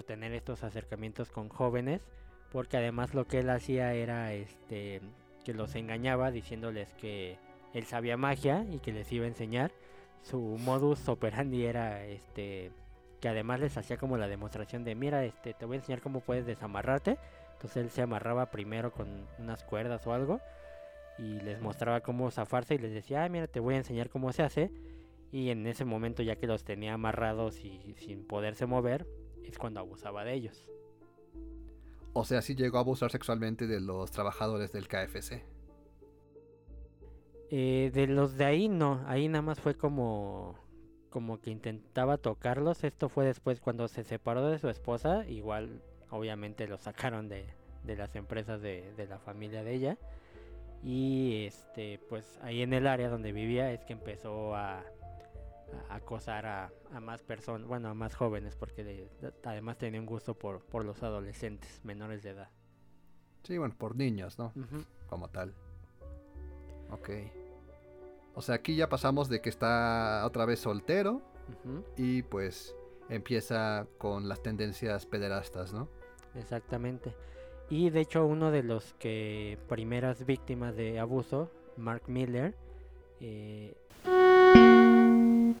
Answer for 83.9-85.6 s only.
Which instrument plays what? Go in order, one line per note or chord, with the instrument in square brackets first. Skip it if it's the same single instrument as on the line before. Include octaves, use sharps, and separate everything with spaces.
[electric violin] F#4
[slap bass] A#3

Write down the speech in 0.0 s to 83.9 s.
tener estos acercamientos con jóvenes. Porque además lo que él hacía era este, que los engañaba diciéndoles que él sabía magia y que les iba a enseñar. Su modus operandi era este que además les hacía como la demostración de mira, este te voy a enseñar cómo puedes desamarrarte. Entonces él se amarraba primero con unas cuerdas o algo y les mostraba cómo zafarse y les decía, ah, mira, te voy a enseñar cómo se hace. Y en ese momento ya que los tenía amarrados y sin poderse mover, es cuando abusaba de ellos. O sea, sí llegó a abusar sexualmente de los trabajadores del KFC. Eh, de los de ahí no, ahí nada más fue como como que intentaba tocarlos. Esto fue después cuando se separó de su esposa, igual obviamente lo sacaron de, de las empresas de, de, la familia de ella. Y este, pues ahí en el área donde vivía es que empezó a, acosar a, más personas, bueno, a más jóvenes, porque además tenía un gusto por, por los adolescentes menores de edad. Sí, bueno, por niños, ¿no? Como tal. Ok. O sea, aquí ya pasamos de que está otra vez soltero y pues empieza con las tendencias pederastas, ¿no? Exactamente. Y de hecho uno de los que primeras víctimas de abuso, Mark Miller, eh,